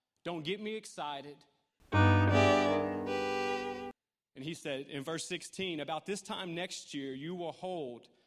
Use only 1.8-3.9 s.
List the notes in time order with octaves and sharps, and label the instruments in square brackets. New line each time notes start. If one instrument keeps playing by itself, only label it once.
[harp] G2 D6 F#6 [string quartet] B3 D#4
[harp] B3 G#4 [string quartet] G4 D5 E5
[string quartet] D#3
G4 B4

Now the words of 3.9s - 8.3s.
And he said in verse 16, about this time next year, you will hold